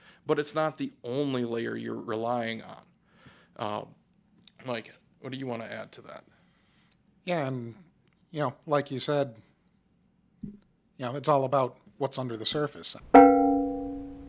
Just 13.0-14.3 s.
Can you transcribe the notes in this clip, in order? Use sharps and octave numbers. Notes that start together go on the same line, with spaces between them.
C#4 A#4 B4 F5 G5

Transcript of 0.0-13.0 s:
but it's not the only layer you're relying on. Um, Mike, what do you want to add to that? Yeah, and you know, like you said, you know, it's all about what's under the surface.